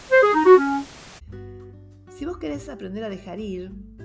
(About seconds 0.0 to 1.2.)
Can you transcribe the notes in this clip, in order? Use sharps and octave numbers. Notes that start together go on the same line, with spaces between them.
C5
G#4
D#4
F#4
C#4